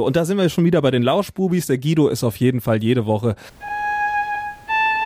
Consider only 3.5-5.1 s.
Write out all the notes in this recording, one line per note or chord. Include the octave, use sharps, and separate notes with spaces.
G#5
A5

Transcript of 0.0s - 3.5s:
Und da sind wir schon wieder bei den Lauschbubis. Der Guido ist auf jeden Fall jede Woche